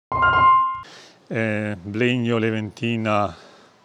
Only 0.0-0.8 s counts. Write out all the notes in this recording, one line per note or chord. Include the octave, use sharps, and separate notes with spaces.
C6
F6
C6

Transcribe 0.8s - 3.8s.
äh, Blegno, Leventina,